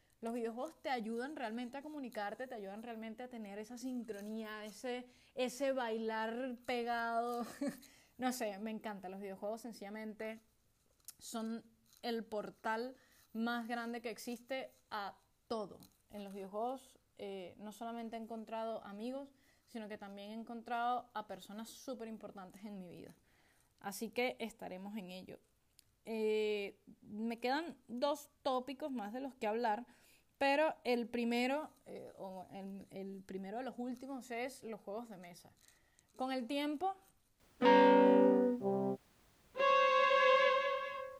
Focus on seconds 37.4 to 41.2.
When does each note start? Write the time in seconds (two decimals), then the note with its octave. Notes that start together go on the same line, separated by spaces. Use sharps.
37.62 G3 B3 C#4 B4 A#5
38.61 C3 G3
39.58 C5 C#5